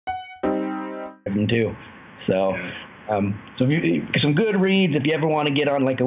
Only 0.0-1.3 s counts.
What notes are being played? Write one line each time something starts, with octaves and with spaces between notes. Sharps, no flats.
F#5
G3 C4 D#4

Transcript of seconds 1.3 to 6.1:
of him too. So, um, so you, some good reads if you ever want to get on like a